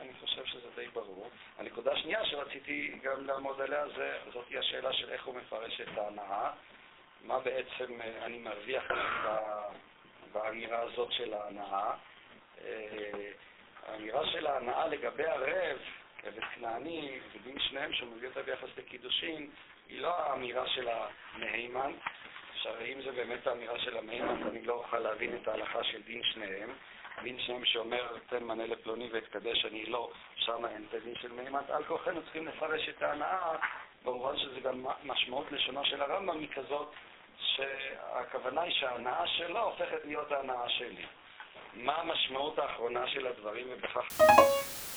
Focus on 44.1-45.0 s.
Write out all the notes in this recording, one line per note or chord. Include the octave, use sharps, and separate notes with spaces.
D#5
G#5
C#5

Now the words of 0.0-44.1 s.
אני חושב שזה די ברור. הנקודה השנייה שרציתי גם לעמוד עליה, זה, זאת היא השאלה של איך הוא מפרש את ההנאה. מה בעצם אה, אני מרוויח באמירה הזאת של ההנאה. אה, האמירה של ההנאה לגבי ערב, עבד כנעני ודין שניהם שהוא מביא אותה ביחס לקידושין, היא לא האמירה של המהימן. שהרי אם זה באמת האמירה של המהימן, אני לא אוכל להבין את ההלכה של דין שניהם. דין שניהם שאומר, תן מנה לפלוני ואתקדש, אני לא, שם אין את הדין של מהימן. על כוחנו צריכים לפרש את ההנאה, במובן שזה גם משמעות לשונה של הרמב"ם היא כזאת, שהכוונה היא שההנאה שלו הופכת להיות ההנאה שלי. מה המשמעות האחרונה של הדברים, ובכך